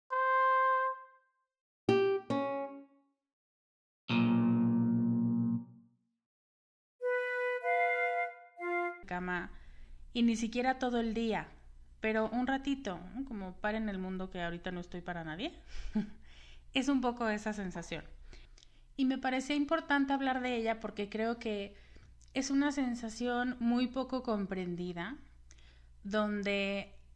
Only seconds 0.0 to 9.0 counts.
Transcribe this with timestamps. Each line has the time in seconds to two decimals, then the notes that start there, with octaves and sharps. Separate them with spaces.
0.12 C5
1.89 G4
2.30 C#4
4.10 B1 A#2
7.00 B4
7.62 B4 F5
8.59 F4 F5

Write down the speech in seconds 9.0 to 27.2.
cama y ni siquiera todo el día, pero un ratito, como para en el mundo que ahorita no estoy para nadie. es un poco esa sensación. Y me parecía importante hablar de ella porque creo que es una sensación muy poco comprendida, donde